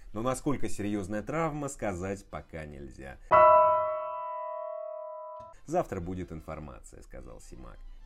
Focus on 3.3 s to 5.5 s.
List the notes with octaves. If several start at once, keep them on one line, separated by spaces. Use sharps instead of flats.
D#5 E5 B5 C#6 E6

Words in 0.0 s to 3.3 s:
Но насколько серьезная травма, сказать пока нельзя.